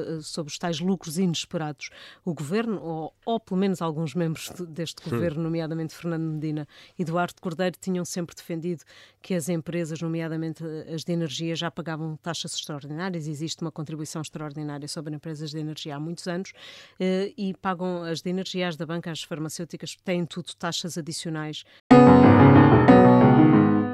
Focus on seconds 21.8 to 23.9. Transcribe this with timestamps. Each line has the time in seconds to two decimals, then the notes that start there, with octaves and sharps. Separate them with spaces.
21.90 C#3 B3
22.07 F#2
22.23 G#1
22.39 C#3
22.55 D#2
22.72 E1
22.88 F#3 B3
23.04 B2
23.21 C#2
23.37 D#3
23.53 G#2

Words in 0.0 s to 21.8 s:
sobre os tais lucros inesperados. O governo, ou, ou pelo menos alguns membros deste governo, nomeadamente Fernando Medina e Eduardo Cordeiro, tinham sempre defendido que as empresas, nomeadamente as de energia, já pagavam taxas extraordinárias. Existe uma contribuição extraordinária sobre empresas de energia há muitos anos e pagam as de energia, as da banca, as farmacêuticas têm tudo taxas adicionais